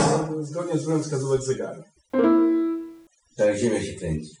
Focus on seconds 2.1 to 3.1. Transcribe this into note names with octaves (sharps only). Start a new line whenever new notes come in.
C4
A#3
E4